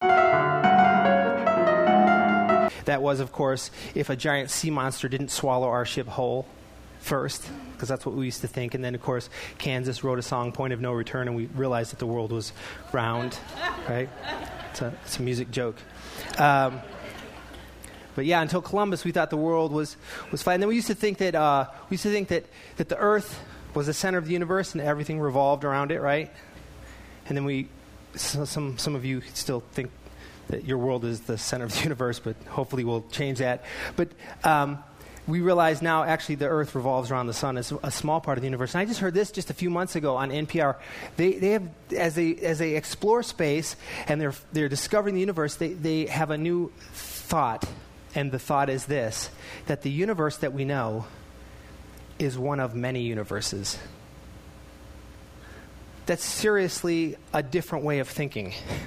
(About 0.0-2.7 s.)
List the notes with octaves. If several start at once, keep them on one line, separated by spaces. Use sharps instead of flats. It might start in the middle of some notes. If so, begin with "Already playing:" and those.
F#3 F#5
F5
E5
F5
D3
G2 F#5
F#5
F5
G2
C#5
A#3
E5
F3
D#5
G#2 F#5
F5
G#2
F5
F#3 E5